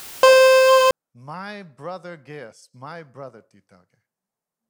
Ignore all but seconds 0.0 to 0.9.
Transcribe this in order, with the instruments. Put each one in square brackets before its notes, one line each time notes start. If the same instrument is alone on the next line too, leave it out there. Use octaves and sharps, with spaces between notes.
[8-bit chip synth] C5